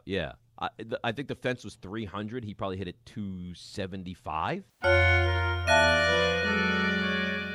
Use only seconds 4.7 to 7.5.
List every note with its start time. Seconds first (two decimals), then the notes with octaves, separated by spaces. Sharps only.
4.84 F2 F4 C#5 F#5 F6
5.26 A#4
5.67 E2 D5 E5 F5 A5 F#6 A#6 D#7
6.07 F3 B4
6.45 F#3 G#3 A4 D5
7.00 C#5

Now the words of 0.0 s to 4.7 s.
Yeah. I, th- I think the fence was 300. He probably hit it 275.